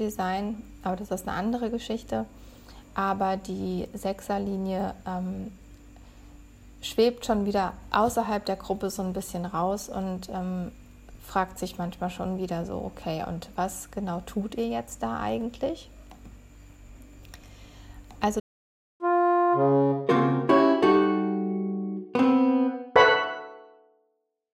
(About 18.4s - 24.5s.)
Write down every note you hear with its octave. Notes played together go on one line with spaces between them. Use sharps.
F4
C#3
C#3 A#3 C4 F4 F#4 A#4
C#4 E4 F#4 G4 C#5
G3 D#4 F#4 G4 A4
B3 C4
A4 B4 C#5 E5 F#5 B5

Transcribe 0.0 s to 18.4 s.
Design, aber das ist eine andere Geschichte. Aber die Sechserlinie ähm, schwebt schon wieder außerhalb der Gruppe so ein bisschen raus und ähm, fragt sich manchmal schon wieder so, okay, und was genau tut ihr jetzt da eigentlich? Also